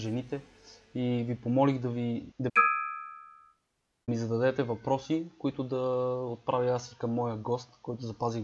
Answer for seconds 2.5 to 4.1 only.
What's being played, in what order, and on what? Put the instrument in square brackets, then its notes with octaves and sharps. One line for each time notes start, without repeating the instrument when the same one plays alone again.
[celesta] D#6 E6 G#6 D7 D#7